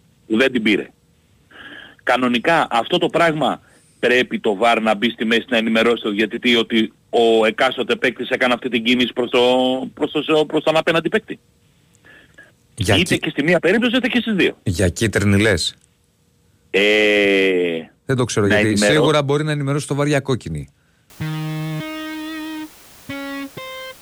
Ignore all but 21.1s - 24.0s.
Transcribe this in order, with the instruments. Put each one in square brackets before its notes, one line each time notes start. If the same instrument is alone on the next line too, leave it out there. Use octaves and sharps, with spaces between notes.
[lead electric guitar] D#3
D#4
C#4
C5